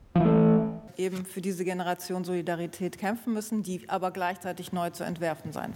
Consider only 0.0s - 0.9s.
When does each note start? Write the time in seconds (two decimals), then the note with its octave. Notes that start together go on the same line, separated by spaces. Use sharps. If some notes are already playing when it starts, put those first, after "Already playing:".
0.15 F3
0.20 E3
0.25 A3